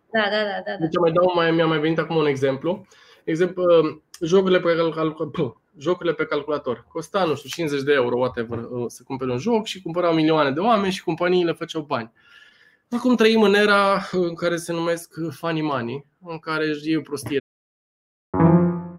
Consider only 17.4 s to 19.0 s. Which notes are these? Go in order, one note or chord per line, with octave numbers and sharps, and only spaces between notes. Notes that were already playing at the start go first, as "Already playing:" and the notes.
F#2
E3
F3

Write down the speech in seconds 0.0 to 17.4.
Da, da, da. da, da. Deci mai dau, mai, mi-a mai venit acum un exemplu. Exemplu, jocurile pe care, jocurile pe calculator. Costa, nu știu, 50 de euro, whatever, uh, să cumpere un joc și cumpărau milioane de oameni și companiile făceau bani. Acum trăim în era în care se numesc funny money, în care e o prostie